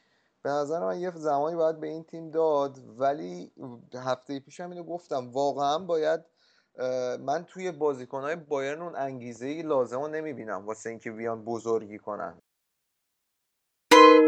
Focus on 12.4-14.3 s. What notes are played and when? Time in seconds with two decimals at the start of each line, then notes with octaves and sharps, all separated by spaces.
13.91 D#4 A#4 B4 C6